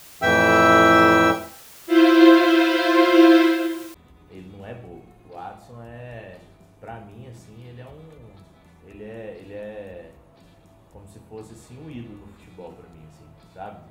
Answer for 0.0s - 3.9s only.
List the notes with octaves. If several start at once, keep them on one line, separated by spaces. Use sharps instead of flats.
F2 A2 E3 E5 G5 E6
E4 F4 C5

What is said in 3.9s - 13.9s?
ele não é bobo. O Adson é, pra mim, assim, ele é um. Ele é. Ele é como se fosse assim um ídolo no futebol pra mim, assim, sabe?